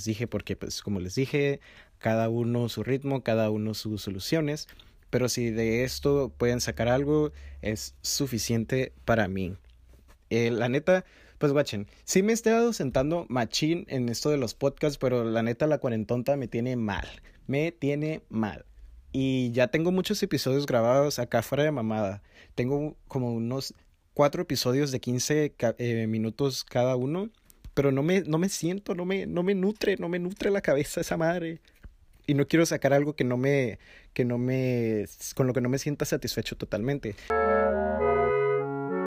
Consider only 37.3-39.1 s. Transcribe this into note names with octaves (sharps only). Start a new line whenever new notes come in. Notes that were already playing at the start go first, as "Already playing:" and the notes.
Already playing: D#2 A4 C#5
G#3
D#2
C#3 G#4 B4
C#3
C#4
F#3 F#4 A4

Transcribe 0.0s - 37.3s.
dije, porque, pues, como les dije, cada uno su ritmo, cada uno sus soluciones. pero si de esto pueden sacar algo, es suficiente para mí. Eh, la neta, pues guachen, sí me he estado sentando machín en esto de los podcasts, pero la neta la cuarentonta me tiene mal, me tiene mal. Y ya tengo muchos episodios grabados acá fuera de mamada. Tengo como unos cuatro episodios de 15 eh, minutos cada uno, pero no me, no me siento, no me, no me nutre, no me nutre la cabeza esa madre. Y no quiero sacar algo que no me, que no me, con lo que no me sienta satisfecho totalmente.